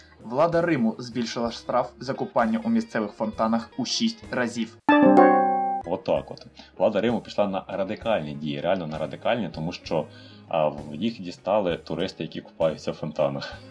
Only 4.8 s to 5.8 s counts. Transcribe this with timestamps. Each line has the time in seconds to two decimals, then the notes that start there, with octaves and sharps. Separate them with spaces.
4.89 D4 D5 A5
5.02 G3 C4
5.17 F#4 C5 C#5 G5